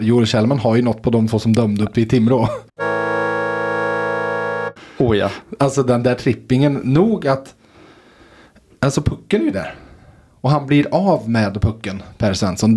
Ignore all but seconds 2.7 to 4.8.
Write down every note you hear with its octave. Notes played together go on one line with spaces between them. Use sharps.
A2 E3 A#4 C#5